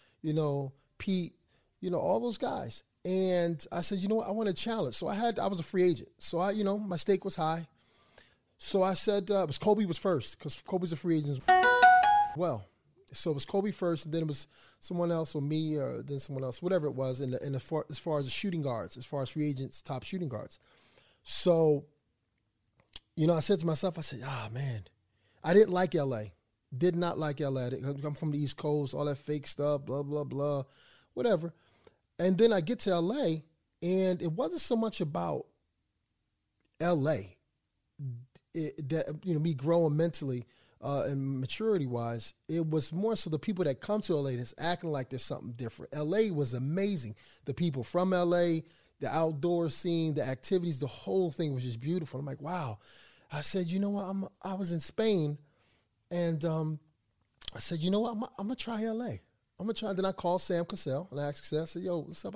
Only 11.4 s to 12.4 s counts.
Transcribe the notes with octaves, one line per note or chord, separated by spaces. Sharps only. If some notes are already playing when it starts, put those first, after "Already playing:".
F#4
B4
F#5
G#5